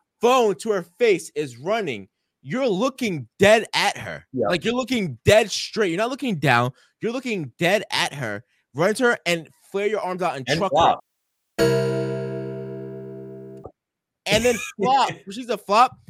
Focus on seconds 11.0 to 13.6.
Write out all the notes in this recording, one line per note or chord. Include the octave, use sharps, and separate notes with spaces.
C2 C3 E4 A#4 C#5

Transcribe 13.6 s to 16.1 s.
her. And then flop. She's a flop.